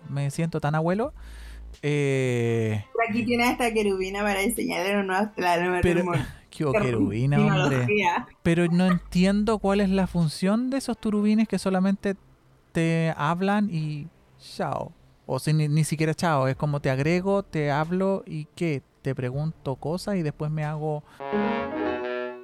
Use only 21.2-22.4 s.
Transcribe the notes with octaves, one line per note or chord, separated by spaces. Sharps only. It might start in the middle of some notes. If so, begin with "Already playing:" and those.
Already playing: C#3
G#3
A#3
C#4
B2 D#4
G#4
F#4
B2